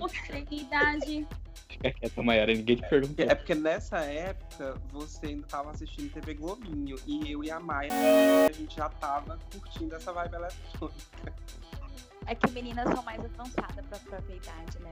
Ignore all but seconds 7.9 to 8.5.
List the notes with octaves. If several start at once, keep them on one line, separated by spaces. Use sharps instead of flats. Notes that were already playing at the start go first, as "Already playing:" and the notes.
Already playing: A#3 C#4 F#4
D#5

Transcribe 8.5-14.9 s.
a gente já tava curtindo essa vibe eletrônica. É que meninas são mais avançadas pra própria idade, né?